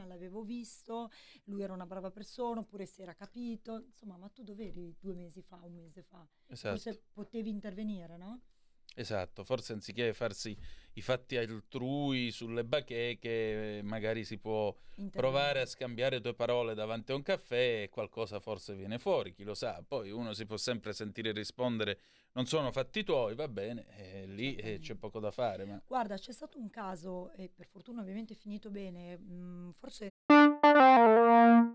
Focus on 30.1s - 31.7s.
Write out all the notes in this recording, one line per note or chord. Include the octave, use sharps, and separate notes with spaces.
D4
D4
D4
C4
A#3
A3
A#3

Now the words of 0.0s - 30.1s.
l'avevo visto, lui era una brava persona, oppure si era capito, insomma, ma tu dove eri due mesi fa, un mese fa? Esatto. Forse potevi intervenire, no? Esatto, forse anziché farsi i fatti altrui sulle bacheche, magari si può provare a scambiare due parole davanti a un caffè e qualcosa forse viene fuori, chi lo sa. Poi uno si può sempre sentire rispondere non sono fatti tuoi, va bene, e lì eh, c'è poco da fare. Ma... Guarda, c'è stato un caso, e per fortuna ovviamente è finito bene, mh, mm, forse